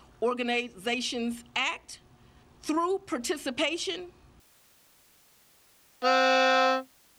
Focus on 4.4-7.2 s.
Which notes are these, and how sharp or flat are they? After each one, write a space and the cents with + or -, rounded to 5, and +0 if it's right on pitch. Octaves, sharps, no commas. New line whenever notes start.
C4 +0 F#5 -25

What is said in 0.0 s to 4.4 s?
Organizations Act through participation